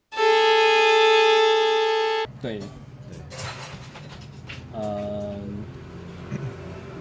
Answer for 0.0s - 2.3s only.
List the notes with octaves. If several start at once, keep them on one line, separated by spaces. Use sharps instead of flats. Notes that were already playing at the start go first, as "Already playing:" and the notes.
G#4 A4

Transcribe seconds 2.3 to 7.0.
对对，呃，